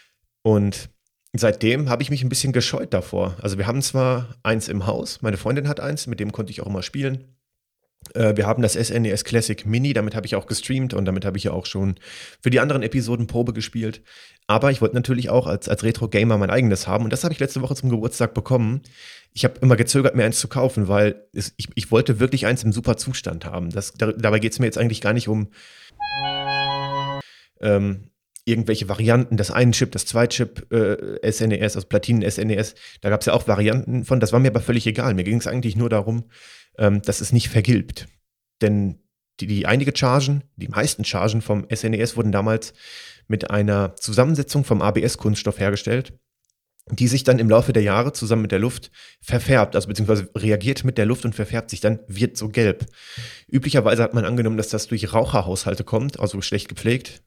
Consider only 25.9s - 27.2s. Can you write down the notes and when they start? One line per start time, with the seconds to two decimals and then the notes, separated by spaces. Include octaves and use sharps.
25.99 G#5
26.14 C#3
26.22 F#5
26.45 G#5
26.67 B5
26.90 B5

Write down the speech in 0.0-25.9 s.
Und seitdem habe ich mich ein bisschen gescheut davor. Also wir haben zwar eins im Haus, meine Freundin hat eins, mit dem konnte ich auch immer spielen. Äh, wir haben das SNES e Classic Mini, damit habe ich auch gestreamt und damit habe ich ja auch schon für die anderen Episoden Probe gespielt. Aber ich wollte natürlich auch als, als Retro-Gamer mein eigenes haben und das habe ich letzte Woche zum Geburtstag bekommen. Ich habe immer gezögert, mir eins zu kaufen, weil es, ich, ich wollte wirklich eins im super Zustand haben. Das, da, dabei geht es mir jetzt eigentlich gar nicht um